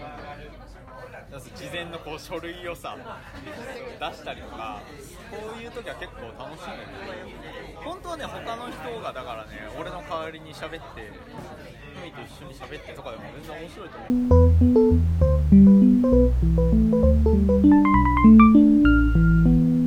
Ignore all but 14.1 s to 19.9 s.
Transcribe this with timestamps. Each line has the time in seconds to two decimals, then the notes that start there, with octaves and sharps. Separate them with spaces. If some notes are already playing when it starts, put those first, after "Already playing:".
Already playing: B3
14.31 E2 B4
14.61 B3
14.76 A4
14.91 E2
15.21 D2 C5
15.52 G3
15.67 B4
15.82 B3
16.04 C5
16.12 B1 B4
16.43 E3
16.58 B4
16.73 A3
16.93 B4
17.03 D2 C5
17.26 A4
17.33 G3
17.49 B4
17.64 D4
17.72 A5
17.85 C6
17.94 B1 B5
18.05 B5
18.17 C6
18.24 A3
18.40 D6
18.55 D4
18.84 A1 F6
19.15 E3
19.46 B3